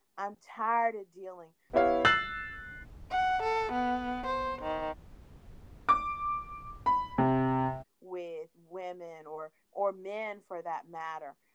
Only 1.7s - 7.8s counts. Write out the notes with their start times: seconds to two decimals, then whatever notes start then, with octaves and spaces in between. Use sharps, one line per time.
1.73 B3 E4 G4 C#5 F5
2.05 E6 F#6 A6 C7 F#7
3.11 F#5
3.43 A4
3.72 B3
4.27 C5
4.62 D#3
5.89 D6
6.86 B5
7.18 C3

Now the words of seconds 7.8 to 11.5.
with women or or men for that matter